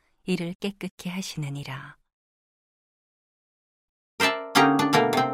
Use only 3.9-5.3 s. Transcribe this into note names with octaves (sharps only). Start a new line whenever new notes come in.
A#4 C5 D5 E5 A5
D3 A#3 C#4 D#4 G4 A#5
D4
B2 A3 A#3 A#4
C3 C4